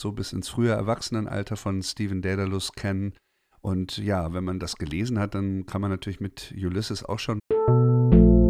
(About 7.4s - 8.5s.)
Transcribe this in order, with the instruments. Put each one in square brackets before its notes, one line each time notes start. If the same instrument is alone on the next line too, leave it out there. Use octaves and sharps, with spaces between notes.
[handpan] A4
[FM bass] B2
[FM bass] A#1 [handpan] F3 A3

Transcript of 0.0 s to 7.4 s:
so bis ins frühe Erwachsenenalter von Stephen Daedalus kennen. Und ja, wenn man das gelesen hat, dann kann man natürlich mit Ulysses auch schon